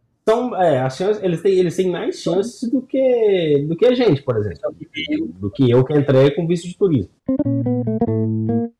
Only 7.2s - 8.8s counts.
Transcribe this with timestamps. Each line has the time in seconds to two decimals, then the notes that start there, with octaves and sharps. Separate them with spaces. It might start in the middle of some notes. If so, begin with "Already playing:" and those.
7.29 C4
7.39 D4
7.45 A#2 C#4
7.66 B3
7.87 A3
8.01 A#3
8.07 A2 A3
8.49 A#3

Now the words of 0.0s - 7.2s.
são, é, as chances, eles, têm, eles têm mais chances do que, do que a gente, por exemplo. Do que eu que entrei com visto de turismo.